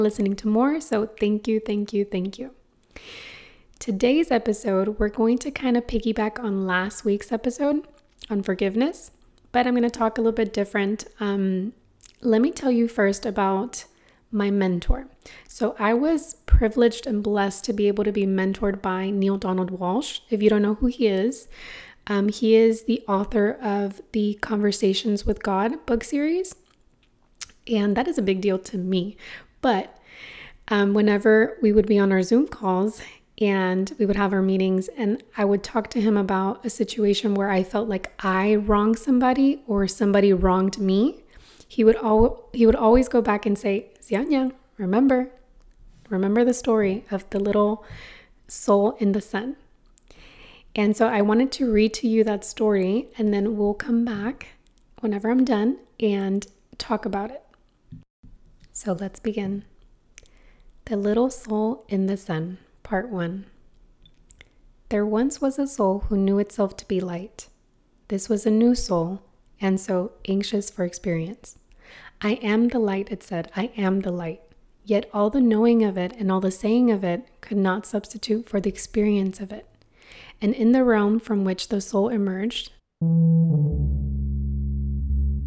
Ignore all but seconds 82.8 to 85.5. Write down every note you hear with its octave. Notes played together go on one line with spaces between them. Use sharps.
E3
D3
C#2
C#2